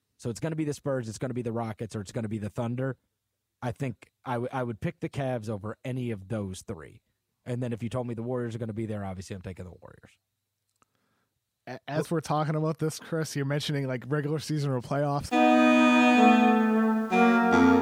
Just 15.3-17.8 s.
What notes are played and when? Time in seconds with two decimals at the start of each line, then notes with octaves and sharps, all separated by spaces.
15.32 B3 D#4
16.16 A3
17.11 F#3 A#3
17.51 F2